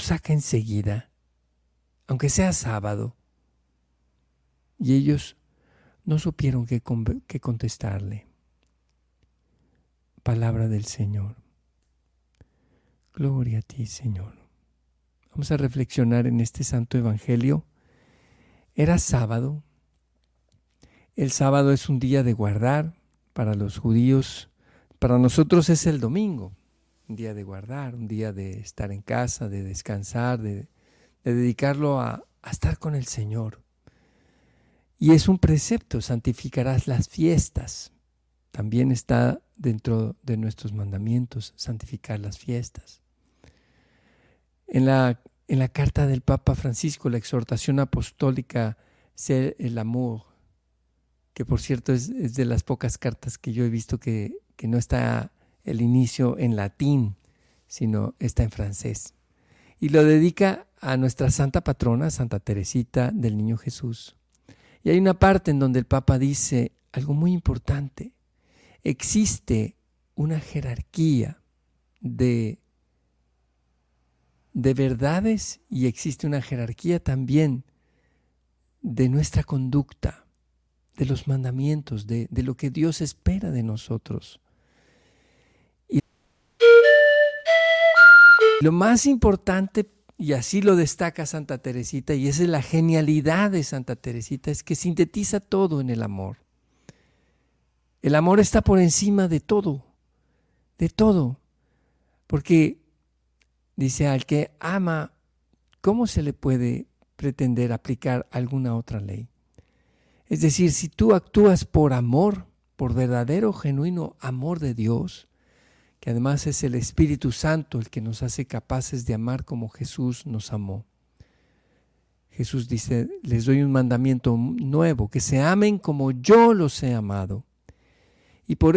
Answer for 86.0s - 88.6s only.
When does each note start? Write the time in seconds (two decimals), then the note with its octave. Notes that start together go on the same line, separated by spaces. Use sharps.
86.61 A#4
86.83 D5
87.46 E5
87.95 F6
88.40 A4